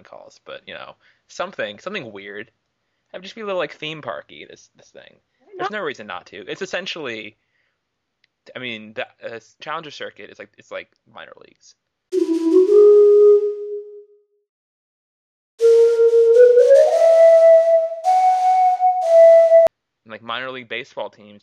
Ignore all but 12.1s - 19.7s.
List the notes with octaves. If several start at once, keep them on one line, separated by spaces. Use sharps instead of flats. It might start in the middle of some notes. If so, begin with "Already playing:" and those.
F#4
E4
E4
F#4
G#4
A#4
A#4
B4
C#5
D#5
F#5
E5
F#5
E5